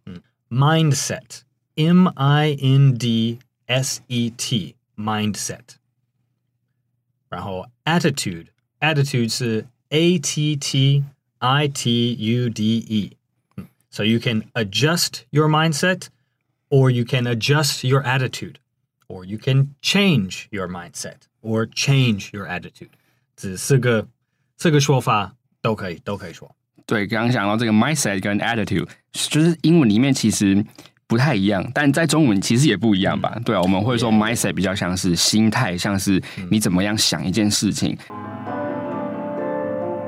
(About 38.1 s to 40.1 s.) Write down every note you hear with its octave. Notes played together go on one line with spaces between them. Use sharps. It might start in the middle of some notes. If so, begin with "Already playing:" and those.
Already playing: G#2 B2 G#3
A2 C3
B2 D3 B3 D4
F3
C3 E3
F3
E3 G#3 D4
F3 A3
D3 F3 A4 C5
G#2 B2
F3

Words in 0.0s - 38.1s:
嗯，mindset，m i n d s e t，mindset。然后 attitude，attitude 是 A T T I T U D E. So you can adjust your mindset, or you can adjust your attitude, or you can change your mindset, or change your attitude. 这四个这个说法都可以都可以说。对，刚刚讲到这个 mindset 跟 attitude，就是英文里面其实 不太一样，但在中文其实也不一样吧？对啊，我们会说 mindset 比较像是心态，像是 你怎么样想一件事情。